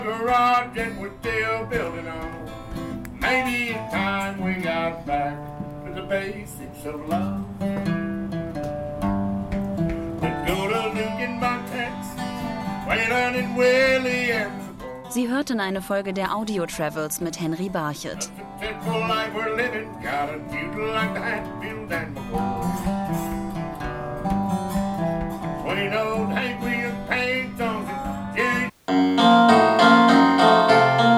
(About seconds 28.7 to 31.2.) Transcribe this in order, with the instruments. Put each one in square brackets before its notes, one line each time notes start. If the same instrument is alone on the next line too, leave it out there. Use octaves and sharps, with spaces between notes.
[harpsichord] F#2
F3 A#3
A2 D#4 F#4
F3 A#3 C#4 F4
F#2 C4 D#4
F3 A3 D#4 F#4
C3 F4 A4
A#3